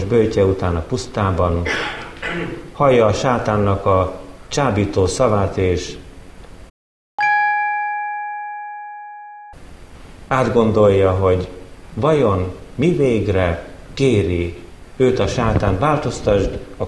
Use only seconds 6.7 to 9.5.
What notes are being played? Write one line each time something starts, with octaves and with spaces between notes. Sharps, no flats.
G#5 G#6 D7